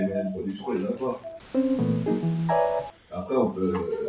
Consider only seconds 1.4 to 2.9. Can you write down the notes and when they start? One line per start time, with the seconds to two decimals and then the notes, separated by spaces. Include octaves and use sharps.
1.55 C4 C#4 C5
1.79 A#2 E3 A3 B3
2.06 F#3 A#3 D#4 G#4
2.23 E3
2.49 B4 C#5 D5 E5 G#5 A#5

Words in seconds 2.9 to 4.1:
Après, on peut,